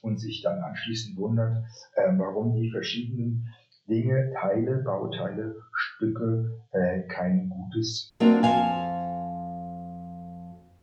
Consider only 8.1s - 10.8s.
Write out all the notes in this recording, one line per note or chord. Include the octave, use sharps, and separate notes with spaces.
F#3 A#3 C4 D4 F4
F2 C5 F5 G#5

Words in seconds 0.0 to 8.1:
und sich dann anschließend wundert, äh, warum die verschiedenen Dinge, Teile, Bauteile, Stücke äh, kein gutes,